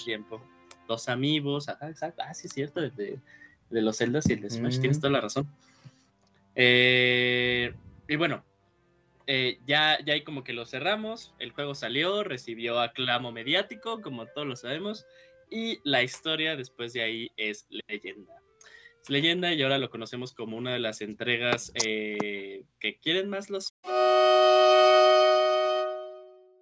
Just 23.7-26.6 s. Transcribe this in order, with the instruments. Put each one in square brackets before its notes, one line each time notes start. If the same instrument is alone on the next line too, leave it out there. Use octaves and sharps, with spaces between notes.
[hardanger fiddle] F#4 D#5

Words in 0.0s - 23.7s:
tiempo. Dos amigos, ajá, exacto, ah, sí es cierto, de, los Zeldas y el de Smash, tienes toda la razón. Eh, y bueno, eh, ya, ya ahí como que lo cerramos, el juego salió, recibió aclamo mediático, como todos lo sabemos, y la historia después de ahí es leyenda. Leyenda y ahora lo conocemos como una de las entregas eh, que quieren más los